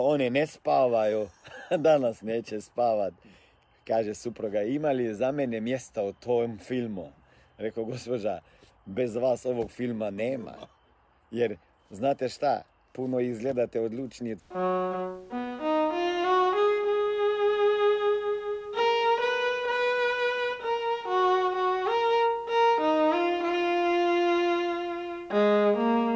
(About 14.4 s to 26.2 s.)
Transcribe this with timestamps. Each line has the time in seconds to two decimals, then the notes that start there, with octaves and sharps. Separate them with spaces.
14.53 F#3
15.31 B3
15.62 D#4
15.93 F4
16.24 F#4
16.56 G#4
16.87 G#4
18.75 A#4
19.21 B4
19.68 B4
20.62 A#4
21.08 F#4
21.56 F#4
21.87 A#4
22.49 A#4
22.81 D#4
23.12 F4
23.43 F4
25.31 G#3
25.77 A#3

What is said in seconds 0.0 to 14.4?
oni ne spavaju. Danas neće spavat. Kaže supruga, ima li za mene mjesta u tom filmu? Rekao, gospođa, bez vas ovog filma nema. Jer, znate šta, puno izgledate odlučniji od